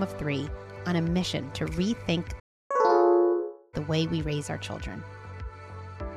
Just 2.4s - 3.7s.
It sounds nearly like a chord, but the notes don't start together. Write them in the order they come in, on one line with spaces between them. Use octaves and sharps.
C#5 B4 A4 F4 G#4